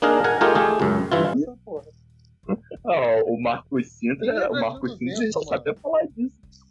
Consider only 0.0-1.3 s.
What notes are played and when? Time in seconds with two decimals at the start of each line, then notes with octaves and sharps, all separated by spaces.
0.02 A#3 D4 D#4 G#4 A#4
0.24 A#4 F#5 G#5
0.41 A3 D#4 F4 G4 G#4 A#4
0.55 A3 G4 G#4
0.80 C#2 F#2
1.12 G2 E3 E4 F4